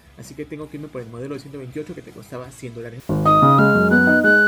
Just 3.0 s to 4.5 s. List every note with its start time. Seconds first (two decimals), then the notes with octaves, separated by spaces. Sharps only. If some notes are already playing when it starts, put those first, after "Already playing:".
3.09 G#1
3.25 D#4 D#6
3.42 C#3
3.58 G#3 F6
3.75 F#2
3.91 B3 F#6
4.07 D#4
4.24 G#3 F#6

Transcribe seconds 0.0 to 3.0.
Así que tengo que irme por el modelo de 128 que te costaba 100 dólares